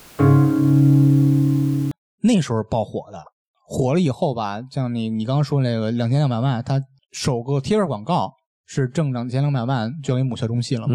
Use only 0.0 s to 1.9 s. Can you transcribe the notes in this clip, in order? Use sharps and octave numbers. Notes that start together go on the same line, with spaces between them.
G#2 C#3 C#4